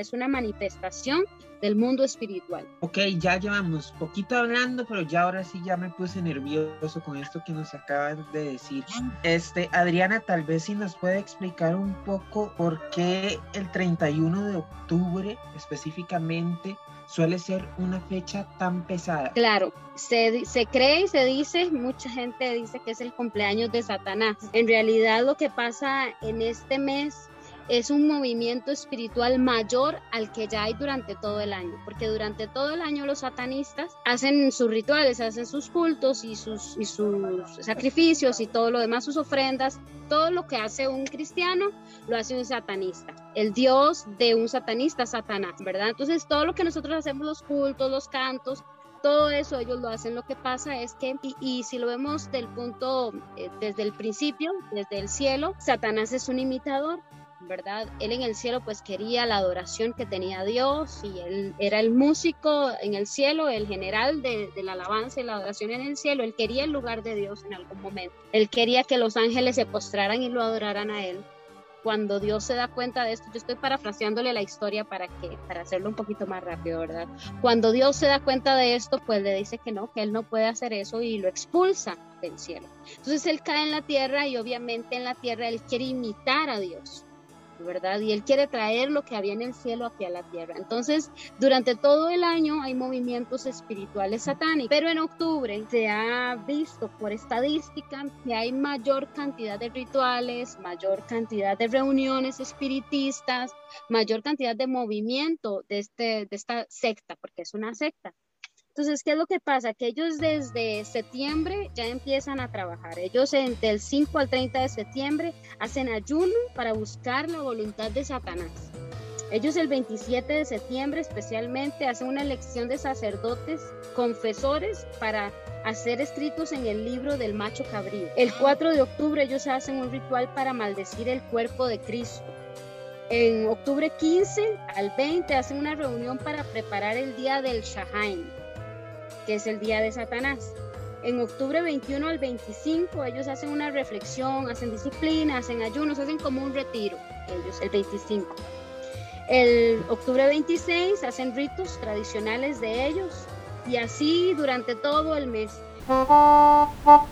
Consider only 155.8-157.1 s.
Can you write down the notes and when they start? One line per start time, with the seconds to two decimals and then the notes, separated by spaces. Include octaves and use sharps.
155.89 C4
156.09 D4
156.86 D4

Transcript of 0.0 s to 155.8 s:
Es una manifestación del mundo espiritual. Ok, ya llevamos poquito hablando, pero ya ahora sí ya me puse nervioso con esto que nos acaban de decir. Este, Adriana, tal vez si nos puede explicar un poco por qué el 31 de octubre específicamente suele ser una fecha tan pesada. Claro, se, se, cree y se dice, mucha gente dice que es el cumpleaños de Satanás. En realidad lo que pasa en este mes es un movimiento espiritual mayor al que ya hay durante todo el año, porque durante todo el año los satanistas hacen sus rituales, hacen sus cultos y sus, y sus sacrificios y todo lo demás, sus ofrendas, todo lo que hace un cristiano lo hace un satanista, el dios de un satanista, Satanás, ¿verdad? Entonces todo lo que nosotros hacemos, los cultos, los cantos, todo eso ellos lo hacen. Lo que pasa es que, y, si lo vemos del punto, eh, desde el principio, desde el cielo, Satanás es un imitador. ¿Verdad? Él en el cielo pues quería la adoración que tenía Dios y él era el músico en el cielo, el general de, la alabanza y la adoración en el cielo, él quería el lugar de Dios en algún momento, él quería que los ángeles se postraran y lo adoraran a él. Cuando Dios se da cuenta de esto, yo estoy parafraseándole la historia para que para hacerlo un poquito más rápido, ¿verdad? Cuando Dios se da cuenta de esto, pues le dice que no, que él no puede hacer eso y lo expulsa del cielo. Entonces él cae en la tierra y obviamente en la tierra él quiere imitar a Dios ¿verdad? Y Él quiere traer lo que había en el cielo hacia la tierra. Entonces, durante todo el año hay movimientos espirituales satánicos, pero en octubre se ha visto por estadística que hay mayor cantidad de rituales, mayor cantidad de reuniones espiritistas, mayor cantidad de movimiento de, este, de esta secta, porque es una secta. Entonces, ¿qué es lo que pasa? Que ellos desde septiembre ya empiezan a trabajar. Ellos del 5 al 30 de septiembre hacen ayuno para buscar la voluntad de Satanás. Ellos el 27 de septiembre especialmente hacen una elección de sacerdotes confesores para hacer escritos en el libro del macho cabrío. El 4 de octubre ellos hacen un ritual para maldecir el cuerpo de Cristo. En octubre 15 al 20 hacen una reunión para preparar el día del Shahain que es el día de Satanás. En octubre 21 al 25 ellos hacen una reflexión, hacen disciplina, hacen ayunos, hacen como un retiro, ellos, el 25. El octubre 26 hacen ritos tradicionales de ellos y así durante todo el mes.